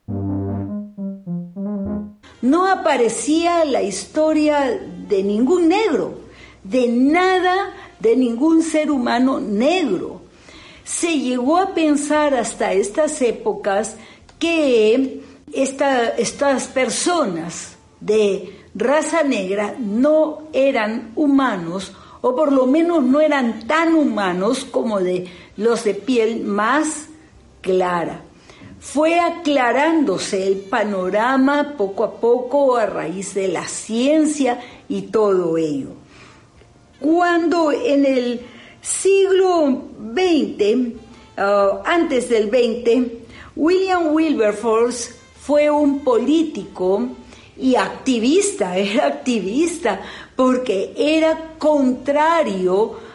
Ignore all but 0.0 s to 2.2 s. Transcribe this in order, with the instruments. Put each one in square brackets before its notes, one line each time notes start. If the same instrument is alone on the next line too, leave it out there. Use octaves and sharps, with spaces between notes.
[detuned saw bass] G2 [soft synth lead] A#3
[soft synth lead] C4
A#3
G#3
G3
F3
G3
G#3
G3
[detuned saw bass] F2 [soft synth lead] G#3